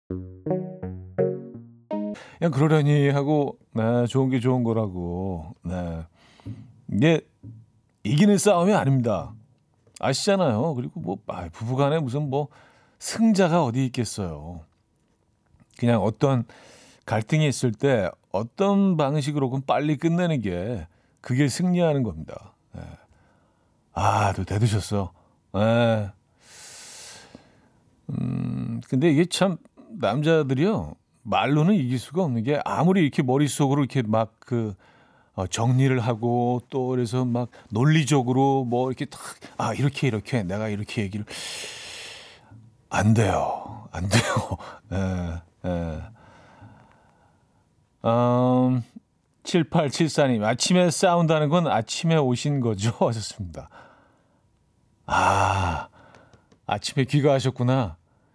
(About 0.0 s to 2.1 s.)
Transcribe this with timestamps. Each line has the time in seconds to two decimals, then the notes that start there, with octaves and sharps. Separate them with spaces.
0.10 F#2
0.46 D#3 F#3
0.83 F#2
1.18 C#3 F#3 A#3
1.54 A#2
1.91 G#3 D#4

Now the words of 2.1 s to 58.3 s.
그냥 그러려니 하고, 네, 좋은 게 좋은 거라고. 네. 이게 이기는 싸움이 아닙니다. 아시잖아요. 그리고 뭐, 아, 부부 간에 무슨 뭐, 승자가 어디 있겠어요. 그냥 어떤 갈등이 있을 때 어떤 방식으로건 빨리 끝내는 게 그게 승리하는 겁니다. 네. 아, 또 대드셨어. 네. 음, 근데 이게 참 남자들이요. 말로는 이길 수가 없는 게 아무리 이렇게 머릿속으로 이렇게 막 그, 어, 정리를 하고 또 그래서 막 논리적으로 뭐 이렇게 탁, 아, 이렇게 이렇게 내가 이렇게 얘기를 안 돼요. 안 돼요. 예, 예. 음, 7874님, 아침에 싸운다는 건 아침에 오신 거죠? 하셨습니다. 아, 아침에 귀가하셨구나.